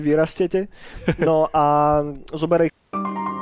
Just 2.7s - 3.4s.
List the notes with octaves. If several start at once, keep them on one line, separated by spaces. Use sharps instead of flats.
G3 D6
C6
A#5
C6